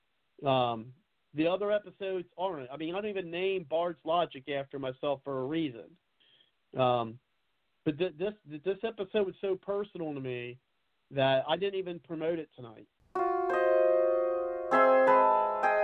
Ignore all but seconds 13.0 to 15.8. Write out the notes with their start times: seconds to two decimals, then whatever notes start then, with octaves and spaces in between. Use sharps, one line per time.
13.15 F4 F#4
13.49 C5 D#5
14.71 C4 G#4 E5 C6
15.07 G#3 B4 A5
15.63 G#4 D#5 G5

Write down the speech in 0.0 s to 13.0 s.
Um, the other episodes aren't. I mean, I don't even name Bards Logic after myself for a reason. Um, but th- this this episode was so personal to me that I didn't even promote it tonight.